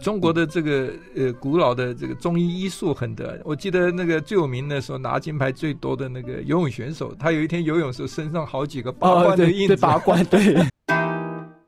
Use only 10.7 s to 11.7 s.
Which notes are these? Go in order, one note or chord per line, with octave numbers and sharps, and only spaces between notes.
E3 A#3 D#4 G4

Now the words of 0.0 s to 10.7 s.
中国的这个呃古老的这个中医医术很得，我记得那个最有名的时候拿金牌最多的那个游泳选手，他有一天游泳的时候身上好几个拔罐的印子，拔罐，对，